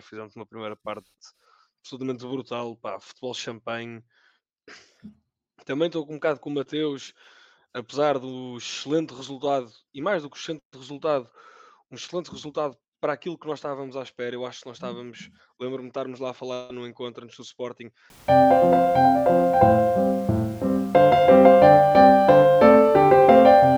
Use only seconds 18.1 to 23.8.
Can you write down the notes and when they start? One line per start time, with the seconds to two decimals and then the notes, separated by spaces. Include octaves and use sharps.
18.28 C3 D5 G5
18.51 C5 F5
18.62 F3 C4
18.72 C5 F5
18.95 C3 G5
19.05 F5
19.15 D5
19.26 F3 C4 C5 F5
19.53 G5
19.61 A2 C5 F5
19.96 G3 C4
20.29 A2
20.61 G3 C4
20.95 D3 C5 F5
21.12 C5 F5
21.28 G3 C4 G4 C5
21.45 C5 F5
21.62 D3 D5 G5
21.95 G3 C4 D5 G5
22.28 D3 C5 F5
22.61 A3 C4 A4 D5
22.94 D3 G4
23.11 G4 C5
23.28 A3 C4 C5 F5
23.45 D5 G5
23.62 C3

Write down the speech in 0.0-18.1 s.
Fizemos uma primeira parte absolutamente brutal. Pá, futebol champanhe. Também estou um bocado com o Mateus, apesar do excelente resultado, e mais do que excelente resultado, um excelente resultado para aquilo que nós estávamos à espera. Eu acho que nós estávamos, lembro-me de estarmos lá a falar no encontro antes do Sporting,